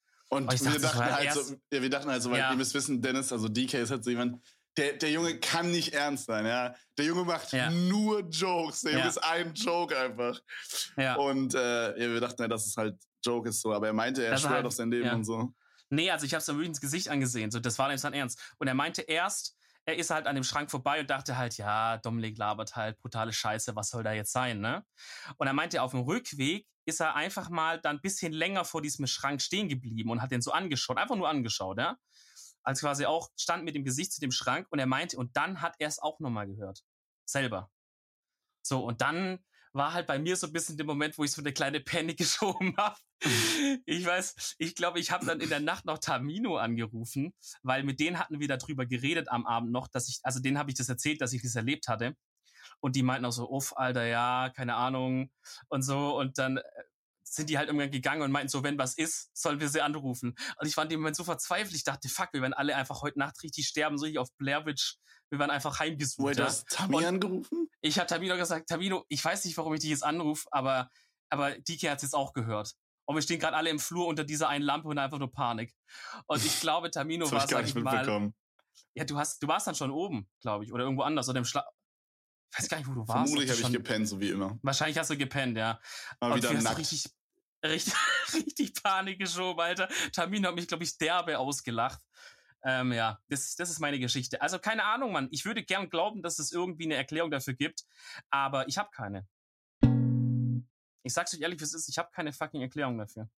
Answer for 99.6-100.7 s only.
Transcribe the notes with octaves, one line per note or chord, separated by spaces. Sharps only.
B2 A#3 C#4